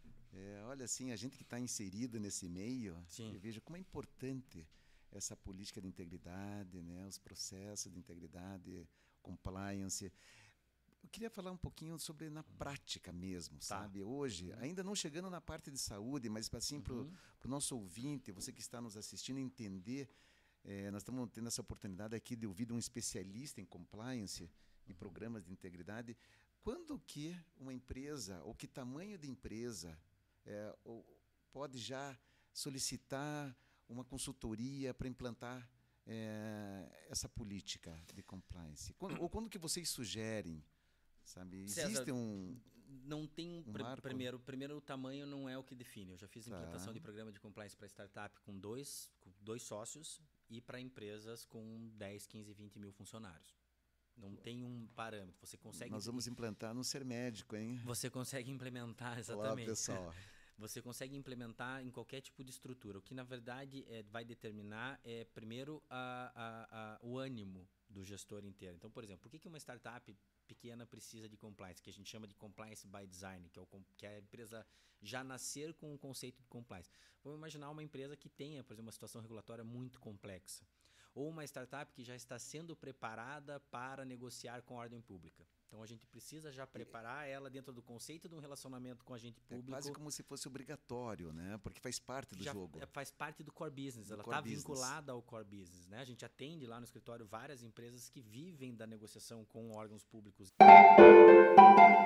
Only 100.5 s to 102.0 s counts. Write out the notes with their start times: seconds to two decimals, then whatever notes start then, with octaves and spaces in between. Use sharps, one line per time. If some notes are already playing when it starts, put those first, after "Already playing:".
100.60 G5
100.68 F5 A5
100.98 F4 A4 B4 D5
101.28 C5
101.57 G5 B5
101.77 F5 A5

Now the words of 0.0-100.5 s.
É, olha assim, a gente que está inserido nesse meio, Sim. eu vejo como é importante essa política de integridade, né, os processos de integridade, compliance. Eu queria falar um pouquinho sobre na prática mesmo, tá. sabe? Hoje, uhum. ainda não chegando na parte de saúde, mas assim uhum. para o nosso ouvinte, você que está nos assistindo, entender. É, nós estamos tendo essa oportunidade aqui de ouvir um especialista em compliance e programas de integridade. Quando que uma empresa, ou que tamanho de empresa, é, pode já solicitar uma consultoria para implantar é, essa política de compliance? Quando, ou quando que vocês sugerem? Sabe? Existe César, um. Não tem um. um primeiro, primeiro, o tamanho não é o que define. Eu já fiz tá. implantação de programa de compliance para startup com dois, com dois sócios e para empresas com 10, 15, 20 mil funcionários. Não tem um parâmetro. Você consegue. Nós vamos implantar no ser médico, hein? Você consegue implementar exatamente. Olá, pessoal. você consegue implementar em qualquer tipo de estrutura. O que, na verdade, é, vai determinar é, primeiro, a, a, a, o ânimo do gestor inteiro. Então, por exemplo, por que, que uma startup pequena precisa de compliance, que a gente chama de compliance by design, que é, o, que é a empresa já nascer com o conceito de compliance? Vamos imaginar uma empresa que tenha, por exemplo, uma situação regulatória muito complexa. Ou uma startup que já está sendo preparada para negociar com ordem pública. Então a gente precisa já preparar ela dentro do conceito de um relacionamento com a gente público. É quase como se fosse obrigatório, né? Porque faz parte do já jogo. É, faz parte do core business. Do ela está vinculada ao core business, né? A gente atende lá no escritório várias empresas que vivem da negociação com órgãos públicos